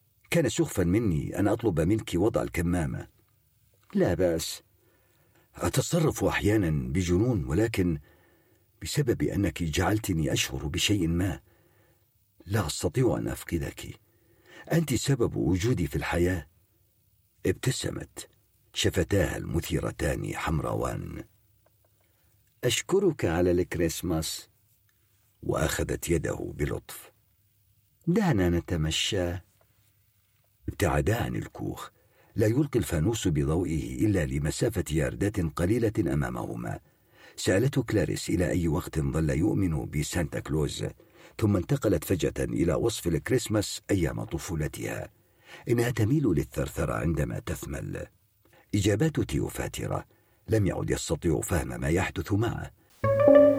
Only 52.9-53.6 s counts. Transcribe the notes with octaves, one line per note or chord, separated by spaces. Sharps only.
A2 C#5
D5
C#4
D5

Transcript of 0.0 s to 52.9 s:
كان سخفا مني أن أطلب منك وضع الكمامة. لا بأس. أتصرف أحيانا بجنون ولكن بسبب أنك جعلتني أشعر بشيء ما. لا أستطيع أن أفقدك. أنت سبب وجودي في الحياة. ابتسمت. شفتاها المثيرتان حمراوان. أشكرك على الكريسماس. وأخذت يده بلطف. دعنا نتمشى. ابتعدا عن الكوخ. لا يلقي الفانوس بضوئه إلا لمسافة ياردات قليلة أمامهما. سألته كلاريس إلى أي وقت ظل يؤمن بسانتا كلوز ثم انتقلت فجأة إلى وصف الكريسماس أيام طفولتها. إنها تميل للثرثرة عندما تثمل. إجابات تيوفاترة لم يعد يستطيع فهم ما يحدث معه